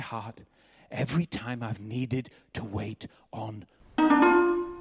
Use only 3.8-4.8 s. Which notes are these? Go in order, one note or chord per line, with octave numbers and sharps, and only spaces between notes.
D#4
D4
F4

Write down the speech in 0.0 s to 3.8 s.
heart every time I've needed to wait on